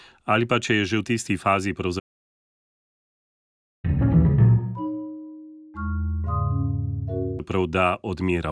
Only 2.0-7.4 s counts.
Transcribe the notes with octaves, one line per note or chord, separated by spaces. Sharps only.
F1 C#2
D1 A#1 A#2 C#4
A#1 D#2 D3 E3
C#2 C#3
A#2 F#3
D#4 C#5 B5
E2 G#3 C#6 F6
G#2 C#3 D5 F5 C6 D#6
C#4
C#4 F#4 A#4 E5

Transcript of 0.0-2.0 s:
ali pa če je že v tisti fazi,